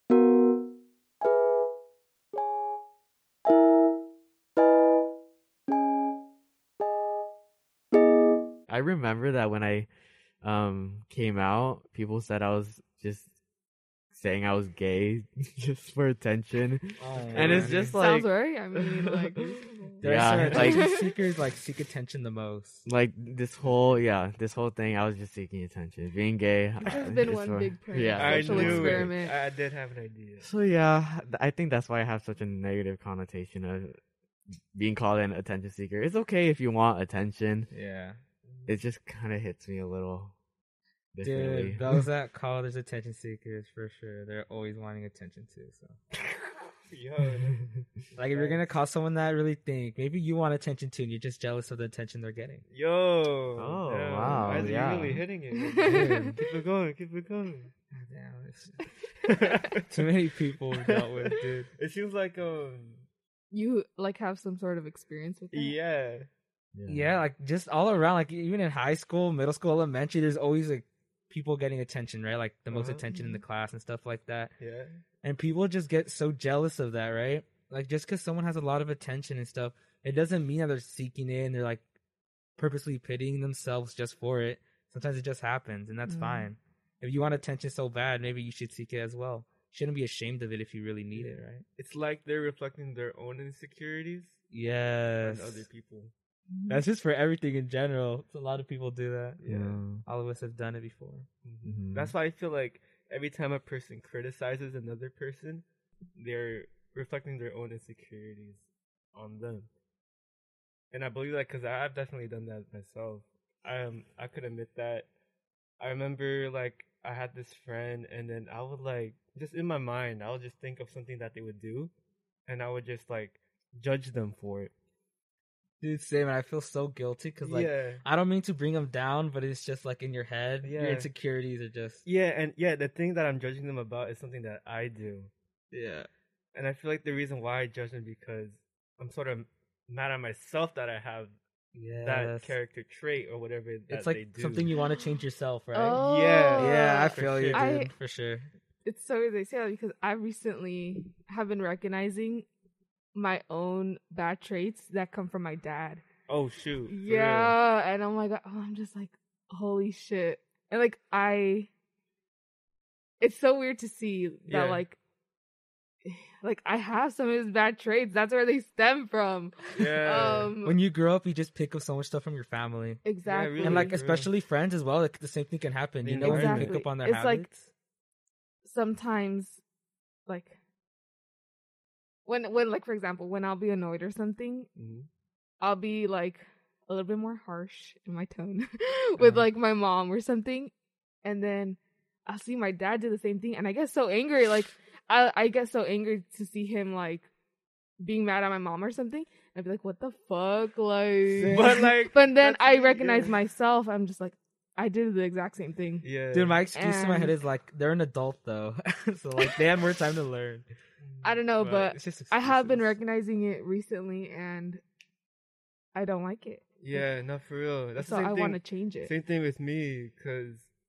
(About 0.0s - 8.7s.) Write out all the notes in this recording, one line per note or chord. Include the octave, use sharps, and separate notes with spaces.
B3 F#4 A#4
G#4 B4 E5 G#5
G#4 C#5 G#5
E4 A#4 E5 G#5
E4 B4 D#5 G#5
C#4 G#4 D#5 G#5
G#4 D#5 G#5
B3 E4 G#4 D#5